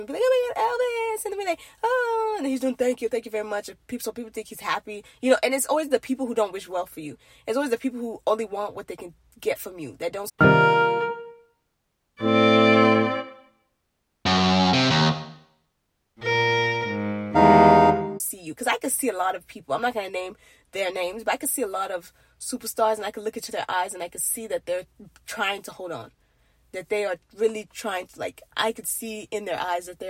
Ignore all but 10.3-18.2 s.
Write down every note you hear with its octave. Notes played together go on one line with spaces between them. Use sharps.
C3 D#3 G3 A#3 F4 A#4 F6
A2 C4 D5
F#2
C3
D#2
A#2 A#4
G#2
E2 D#3 G3 G#3 D#4 F5